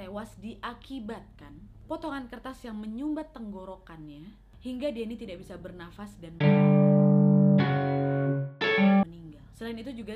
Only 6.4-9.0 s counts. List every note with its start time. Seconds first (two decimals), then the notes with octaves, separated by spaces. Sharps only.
6.41 D3 G3
7.59 C#3 F#4
8.62 A4 C#5
8.78 G3